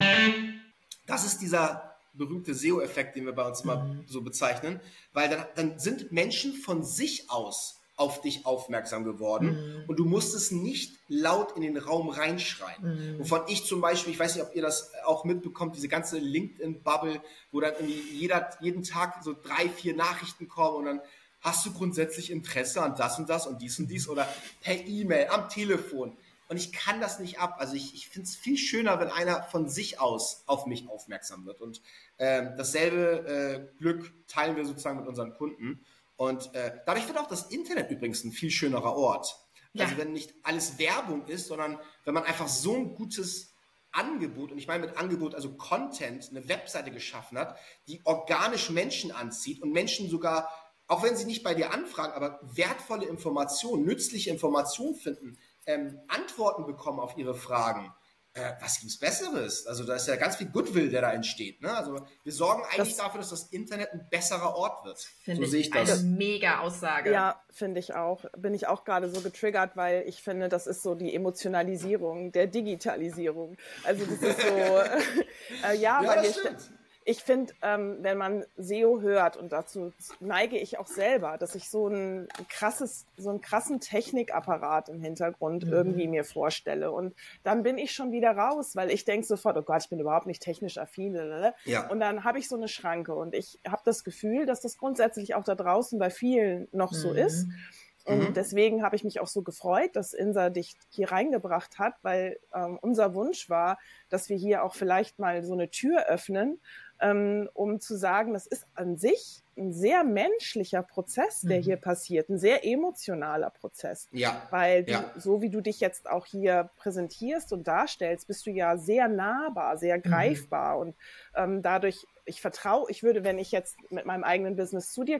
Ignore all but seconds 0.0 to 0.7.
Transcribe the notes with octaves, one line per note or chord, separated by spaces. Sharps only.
G3
A3